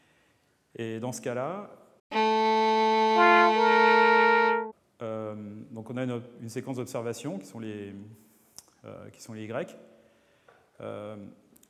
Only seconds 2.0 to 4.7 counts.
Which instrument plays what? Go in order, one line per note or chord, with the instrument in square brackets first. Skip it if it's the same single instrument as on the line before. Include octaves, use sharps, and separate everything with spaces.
[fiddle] A3
[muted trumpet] F4
A#4